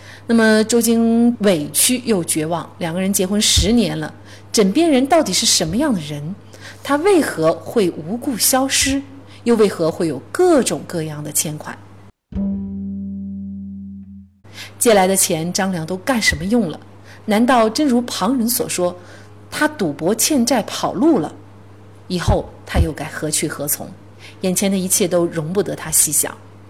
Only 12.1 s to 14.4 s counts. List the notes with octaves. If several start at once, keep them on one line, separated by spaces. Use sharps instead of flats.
F2 G3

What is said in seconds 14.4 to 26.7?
借来的钱张良都干什么用了？难道真如旁人所说，他赌博欠债跑路了？以后他又该何去何从？眼前的一切都容不得他细想。